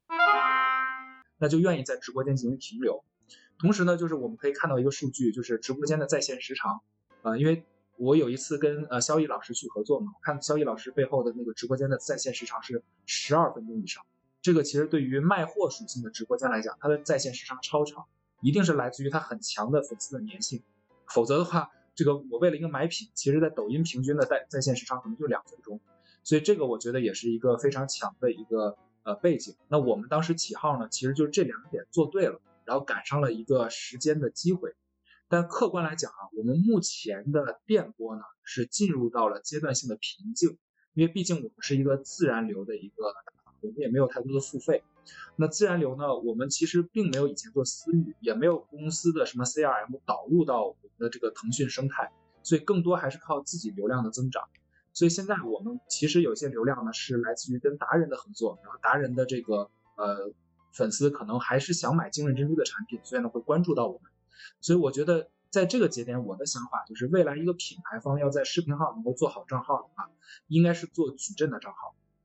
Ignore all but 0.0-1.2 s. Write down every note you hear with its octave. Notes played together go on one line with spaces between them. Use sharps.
E4
F5
G#4
C4